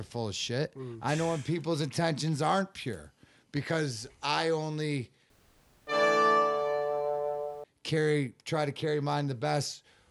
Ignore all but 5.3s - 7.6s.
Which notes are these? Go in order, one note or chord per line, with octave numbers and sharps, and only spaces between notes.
D3 E3 A3 D4 A4 D5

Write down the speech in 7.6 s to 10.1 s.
carry try to carry mine the best